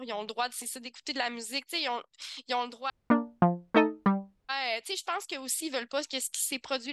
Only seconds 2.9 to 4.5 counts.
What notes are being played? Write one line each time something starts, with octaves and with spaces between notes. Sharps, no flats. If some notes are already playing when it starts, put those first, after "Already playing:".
A#3 D4
F3
A3 D#4 A4 D#5
G3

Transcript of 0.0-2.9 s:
Ils ont le droit, c'est ça, d'écouter de la musique. Tu sais, ils ont, ils ont le droit.